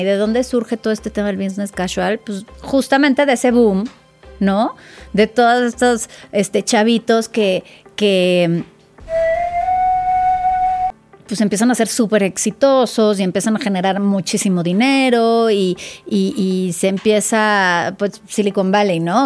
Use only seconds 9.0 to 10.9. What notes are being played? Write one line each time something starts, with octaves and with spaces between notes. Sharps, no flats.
E5
F5
F#5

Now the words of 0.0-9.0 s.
¿Y de dónde surge todo este tema del business casual? Pues justamente de ese boom, ¿no? De todos estos este, chavitos que, que